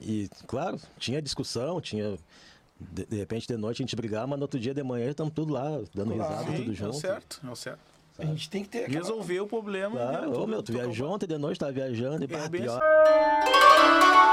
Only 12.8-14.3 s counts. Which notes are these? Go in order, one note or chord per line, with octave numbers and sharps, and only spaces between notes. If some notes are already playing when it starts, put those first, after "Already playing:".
Already playing: D#4 D#5
D4
G4 C5
C#5
D5
D#5
D4 E4 E5
F#4 F#5
F#4 A4